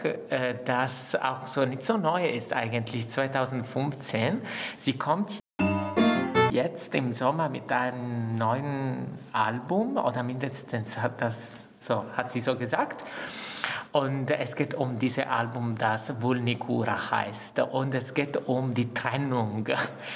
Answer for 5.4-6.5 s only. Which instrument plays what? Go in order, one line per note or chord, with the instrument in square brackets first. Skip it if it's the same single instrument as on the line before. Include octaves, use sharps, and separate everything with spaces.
[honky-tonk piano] G2 D#4 E7
[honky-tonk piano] A3 A#3 D#4 [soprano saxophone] F4
[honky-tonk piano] C3
[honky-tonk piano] B2 [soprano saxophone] A4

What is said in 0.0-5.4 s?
äh, das auch so nicht so neu ist eigentlich, 2015. Sie kommt